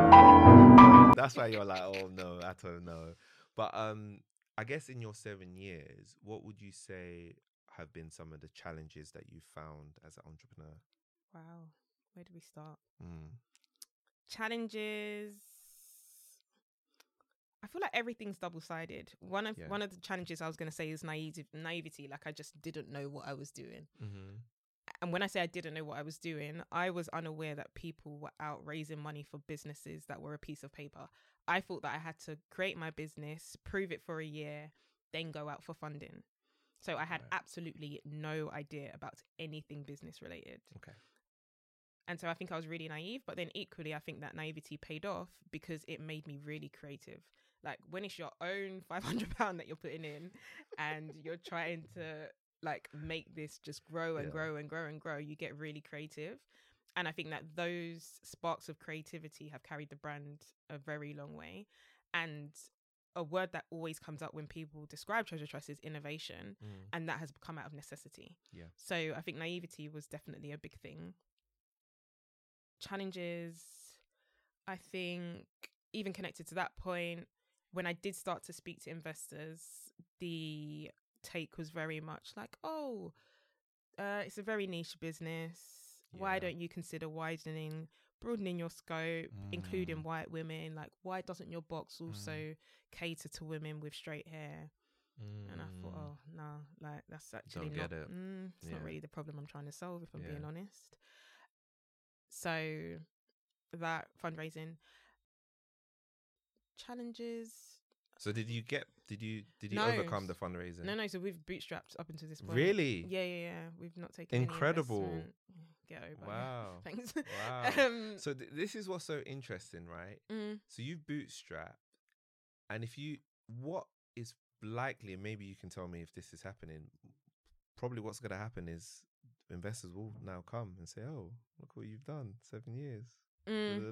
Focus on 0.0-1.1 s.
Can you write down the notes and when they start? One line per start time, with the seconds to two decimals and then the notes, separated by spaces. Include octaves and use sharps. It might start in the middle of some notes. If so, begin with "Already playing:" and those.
Already playing: F1 E2 F5
0.12 G5 B5
0.45 C2 B2
0.78 B5 D6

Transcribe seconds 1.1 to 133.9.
That's why you're like, oh no, I don't know. But um, I guess in your seven years, what would you say have been some of the challenges that you found as an entrepreneur? wow where do we start Mm. challenges i feel like everything's double-sided one of Yeah. one of the challenges i was going to say is naive naivety like i just didn't know what i was doing Mm-hmm. and when i say i didn't know what i was doing i was unaware that people were out raising money for businesses that were a piece of paper i thought that i had to create my business prove it for a year then go out for funding so i had Right. absolutely no idea about anything business related Okay. And so I think I was really naive, but then equally, I think that naivety paid off because it made me really creative. Like when it's your own five hundred pound that you're putting in, and you're trying to like make this just grow and Yeah. grow and grow and grow, you get really creative. And I think that those sparks of creativity have carried the brand a very long way. And a word that always comes up when people describe Treasure Tress is innovation Mm. and that has come out of necessity. Yeah. So I think naivety was definitely a big thing. Challenges, I think, even connected to that point, when I did start to speak to investors, the take was very much like, oh, uh, it's a very niche business. Why don't you consider widening? broadening your scope, Mm. including white women. Like, why doesn't your box also cater to women with straight hair? And I thought, Mm. oh no, like that's actually Don't not. Mm, it's not really the problem I'm trying to solve, if I'm being honest. So that fundraising challenges. So did you get? Did you did you No. overcome the fundraising? No, no. So we've bootstrapped up until this point. Really? Yeah, yeah, yeah. We've not taken Incredible. Get over. Wow. Thanks. Wow. um, So th- this is what's so interesting, right? mm, So you've bootstrapped, and if you, what is likely, and maybe you can tell me if this is happening. Probably what's going to happen is investors will now come and say, "Oh, look what you've done, seven years, mm, da,